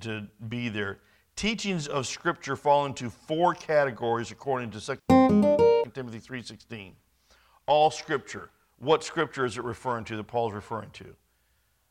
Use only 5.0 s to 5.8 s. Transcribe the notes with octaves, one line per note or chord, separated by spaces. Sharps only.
C4
G#3
D4
A#4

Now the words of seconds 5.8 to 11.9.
Timothy 3.16. All Scripture. What Scripture is it referring to that Paul's referring to?